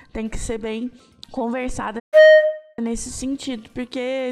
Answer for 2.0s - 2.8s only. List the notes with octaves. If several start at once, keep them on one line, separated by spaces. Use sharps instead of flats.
D#5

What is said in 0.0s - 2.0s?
tem que ser bem conversada